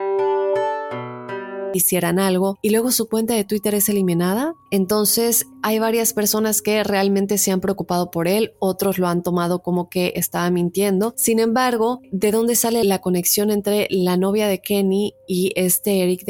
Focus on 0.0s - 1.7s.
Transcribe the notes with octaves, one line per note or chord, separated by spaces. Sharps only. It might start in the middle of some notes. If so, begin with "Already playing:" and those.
Already playing: G3
D4
A4
B2
G3